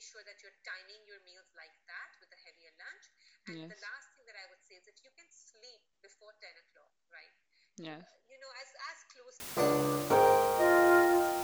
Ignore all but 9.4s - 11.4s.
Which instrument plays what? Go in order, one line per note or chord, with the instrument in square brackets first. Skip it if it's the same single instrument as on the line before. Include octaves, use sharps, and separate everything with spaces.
[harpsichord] C#2 D4 F#5
[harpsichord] G#2 [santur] A#4 G5
[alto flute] F4 [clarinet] D#5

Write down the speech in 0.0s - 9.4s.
sure that you're timing your meals like that with a heavier lunch. And the Yes. last thing that I would say is that you can sleep before 10 o'clock, right? Yes. you know, as, as close